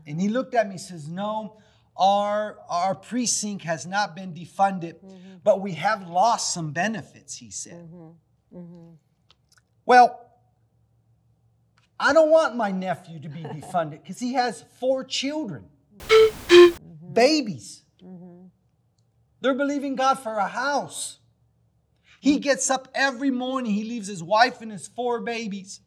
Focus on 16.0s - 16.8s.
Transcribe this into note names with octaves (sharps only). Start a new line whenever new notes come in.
A4
F4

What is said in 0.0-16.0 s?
And he looked at me and says, No, our, our precinct has not been defunded, mm-hmm. but we have lost some benefits, he said. Mm-hmm. Mm-hmm. Well, I don't want my nephew to be defunded because he has four children,